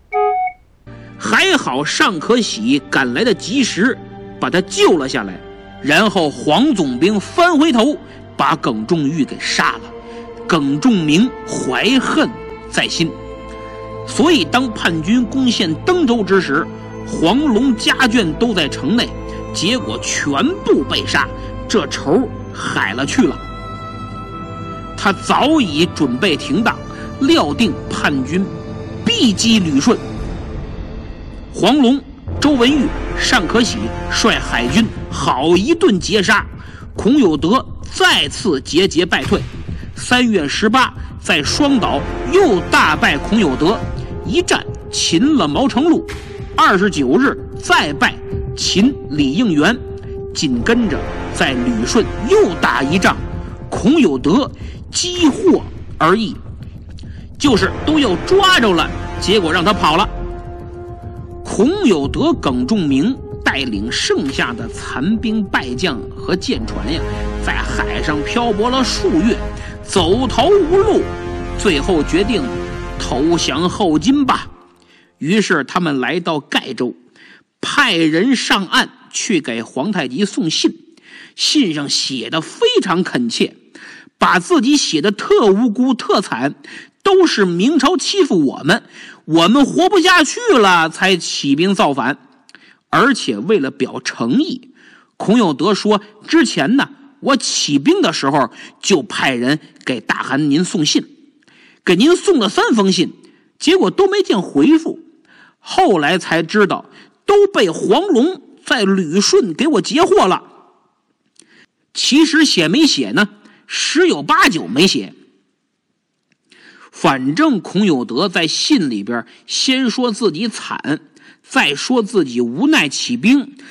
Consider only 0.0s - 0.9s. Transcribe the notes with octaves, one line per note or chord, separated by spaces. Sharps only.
G#4 F#5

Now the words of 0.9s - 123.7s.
还好尚可喜赶来的及时，把他救了下来。然后黄总兵翻回头，把耿仲玉给杀了。耿仲明怀恨在心，所以当叛军攻陷登州之时。黄龙家眷都在城内，结果全部被杀，这仇海了去了。他早已准备停当，料定叛军必击旅顺。黄龙、周文玉、尚可喜率海军好一顿截杀，孔有德再次节节败退。三月十八，在双岛又大败孔有德，一战擒了毛成禄。二十九日再败秦李应元，紧跟着在旅顺又打一仗，孔有德击获而已，就是都要抓着了，结果让他跑了。孔有德、耿仲明带领剩下的残兵败将和舰船呀，在海上漂泊了数月，走投无路，最后决定投降后金吧。于是他们来到盖州，派人上岸去给皇太极送信。信上写的非常恳切，把自己写的特无辜、特惨，都是明朝欺负我们，我们活不下去了才起兵造反。而且为了表诚意，孔有德说：“之前呢，我起兵的时候就派人给大汗您送信，给您送了三封信，结果都没见回复。后来才知道，都被黄龙在旅顺给我截获了。其实写没写呢？十有八九没写。反正孔有德在信里边先说自己惨，再说自己无奈起兵，